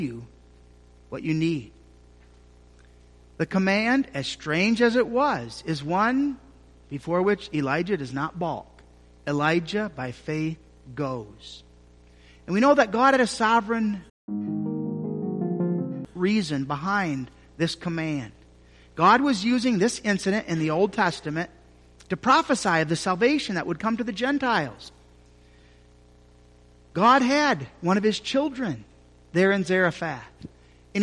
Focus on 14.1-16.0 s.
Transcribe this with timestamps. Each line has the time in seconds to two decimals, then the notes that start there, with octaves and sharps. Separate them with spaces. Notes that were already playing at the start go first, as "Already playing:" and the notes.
14.28 G#2
14.47 D#3
14.66 G#2 A#3 A#4
14.85 G#1
15.03 G#1 G#3 G#4
15.22 G#1 F#3 F#4
15.41 G#1 F3 F4
15.60 D#3 F3 F4
15.78 C#2 C4